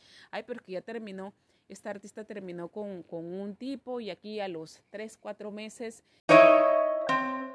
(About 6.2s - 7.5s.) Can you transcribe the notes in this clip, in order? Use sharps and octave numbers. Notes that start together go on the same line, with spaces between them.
D#4 E4 C#5 D#5 E5
C4